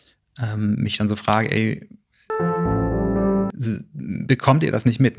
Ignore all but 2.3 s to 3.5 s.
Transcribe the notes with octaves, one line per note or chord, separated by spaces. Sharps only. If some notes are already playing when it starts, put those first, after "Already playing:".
Already playing: A4
F3
A1
G3
G3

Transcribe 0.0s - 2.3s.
ähm, mich dann so frage, ey,